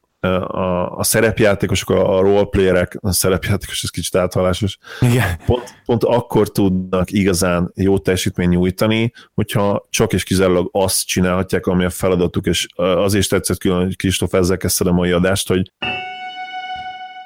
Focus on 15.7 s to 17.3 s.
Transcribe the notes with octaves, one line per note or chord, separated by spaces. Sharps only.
F#5 E7 F7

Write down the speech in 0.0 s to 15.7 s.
a, a szerepjátékosok, a, a roleplayerek, a szerepjátékos, ez kicsit áthalásos, Igen. Pont, pont akkor tudnak igazán jó teljesítmény nyújtani, hogyha csak és kizárólag azt csinálhatják, ami a feladatuk, és azért is tetszett külön, hogy Kristóf ezzel kezdte a mai adást, hogy,